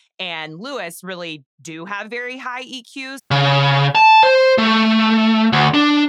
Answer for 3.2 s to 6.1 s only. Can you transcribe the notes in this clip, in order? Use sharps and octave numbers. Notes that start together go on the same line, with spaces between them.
C#3
A5
C5
A3
D2
D4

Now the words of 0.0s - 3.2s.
and Lewis really do have very high EQ.